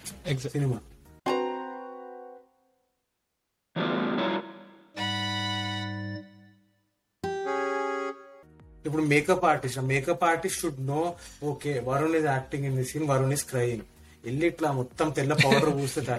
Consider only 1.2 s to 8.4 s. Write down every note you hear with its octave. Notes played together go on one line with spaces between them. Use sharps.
C4 F#4 B4 G#5 A#5
E3 F#3 G3 A3 B3 F4
F#3 G3 E4 F4 A#4 C#5
G#2 G3 F#5 B5 A6
G4
C#4 G#4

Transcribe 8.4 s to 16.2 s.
ఇప్పుడు makeup artist makeup artist should know okay Varun is acting in the scene Varun is crying వెళ్ళి ఇట్లా మొత్తం తెల్ల powder పూస్తే